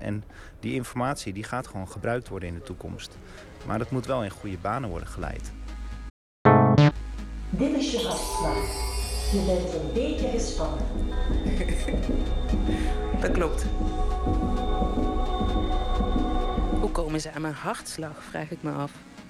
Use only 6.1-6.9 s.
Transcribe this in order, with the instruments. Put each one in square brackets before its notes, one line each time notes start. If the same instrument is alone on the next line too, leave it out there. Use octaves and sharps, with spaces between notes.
[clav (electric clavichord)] G#2 A3 [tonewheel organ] C3 G#3
[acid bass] D3